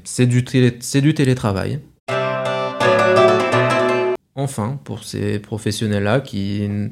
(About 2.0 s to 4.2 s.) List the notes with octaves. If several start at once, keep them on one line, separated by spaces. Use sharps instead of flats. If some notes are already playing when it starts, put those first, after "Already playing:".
C3 G3 C4 D4
D4
A2 F#3 B3 D4
D4 F#4
E4 G4
F#4 A4
C4 E4
B2 A3 C4 D4
C4 E4
D4
C4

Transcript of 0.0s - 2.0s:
C'est du, du télétravail,